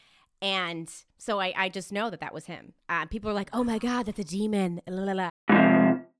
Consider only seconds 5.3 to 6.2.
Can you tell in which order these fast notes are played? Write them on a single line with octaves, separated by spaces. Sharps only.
G#2 E3 F3 C3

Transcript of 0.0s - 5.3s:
And so I, I just know that that was him. Uh, people are like, "Oh my god, that's a demon!" La, la, la.